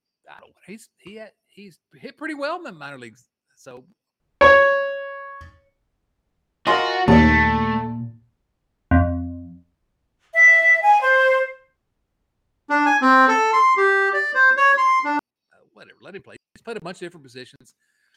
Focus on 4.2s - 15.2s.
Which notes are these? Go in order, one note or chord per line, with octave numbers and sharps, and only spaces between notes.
C#5
F4 F#4 A#4 D#5 G#5 C6
D#2 A#2 A3 D5 A5
F2
E5
G#5
C5
D4
G#5
C4
A4
C6
G4
D5
C5
C#5
C6
D4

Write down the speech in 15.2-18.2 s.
uh, whatever, let him play. He's played a bunch of different positions.